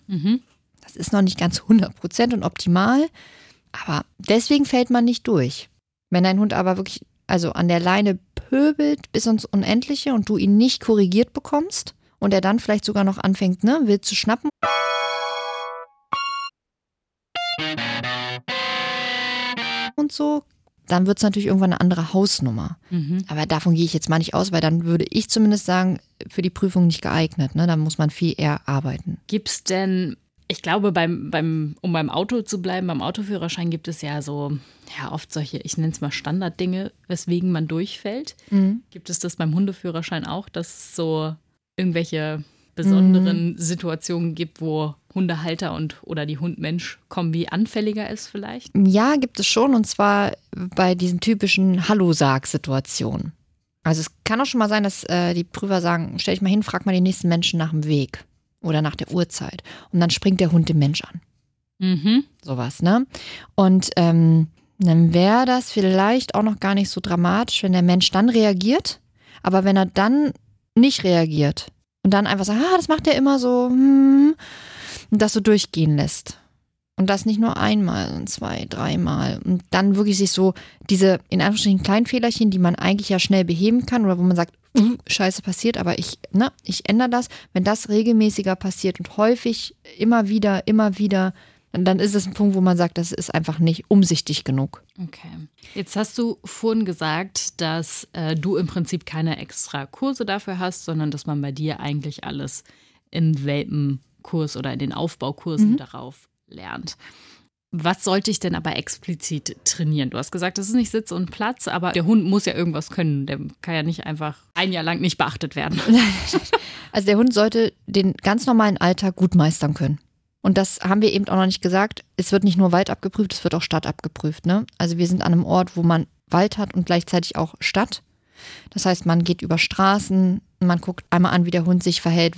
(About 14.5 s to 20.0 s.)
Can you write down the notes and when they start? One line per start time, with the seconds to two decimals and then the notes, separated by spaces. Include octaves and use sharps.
14.63 B4 D5 E5 G#5 C#6
16.13 C#6 F6
17.36 F5
17.59 D#3 D#4
17.77 A#2 C#4
18.03 B2
18.49 B3 C5
19.58 A#3 G5